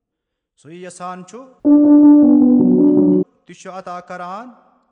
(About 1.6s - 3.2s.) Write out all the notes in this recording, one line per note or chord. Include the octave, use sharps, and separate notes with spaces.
D4
D4
D4
B3
B3
F#3
D4
F#3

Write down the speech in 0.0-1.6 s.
سُے یژھان چھُ